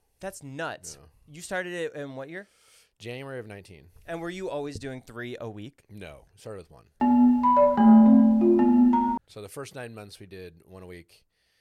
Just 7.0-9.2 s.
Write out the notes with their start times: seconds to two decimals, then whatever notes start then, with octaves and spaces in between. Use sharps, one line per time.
7.01 B3
7.43 B5
7.57 D5
7.77 A3
8.06 C4
8.41 F4
8.59 B3
8.93 A#5